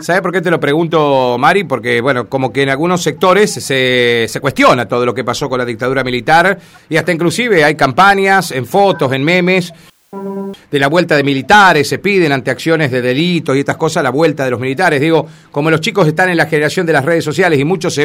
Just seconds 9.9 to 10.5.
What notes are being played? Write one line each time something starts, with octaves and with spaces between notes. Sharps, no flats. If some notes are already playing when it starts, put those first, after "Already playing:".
G3
G3
G3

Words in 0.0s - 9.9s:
¿Sabe por qué te lo pregunto, Mari? Porque, bueno, como que en algunos sectores se, se cuestiona todo lo que pasó con la dictadura militar y hasta inclusive hay campañas en fotos, en memes